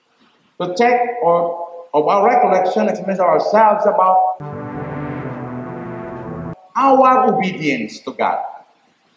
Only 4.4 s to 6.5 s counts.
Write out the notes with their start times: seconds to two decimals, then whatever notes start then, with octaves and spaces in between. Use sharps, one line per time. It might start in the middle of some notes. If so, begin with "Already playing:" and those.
Already playing: D3 G3
4.52 B2
4.74 E1 C3
4.95 E1
5.17 B2 E4
5.39 A3
5.60 B2 F3
5.83 A3
6.03 F1 A2
6.26 E2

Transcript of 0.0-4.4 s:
to check or of our recollection, examine ourselves about